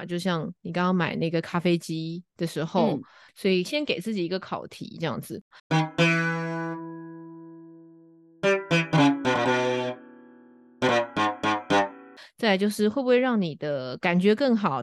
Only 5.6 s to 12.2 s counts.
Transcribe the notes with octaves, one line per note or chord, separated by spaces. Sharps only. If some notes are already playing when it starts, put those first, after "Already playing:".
D#3
E3
G3
E3
D#3
C#3
B2
A#2
B2
B2
A#2
G#2
G#2
G2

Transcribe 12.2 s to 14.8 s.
再来就是会不会让你的感觉更好？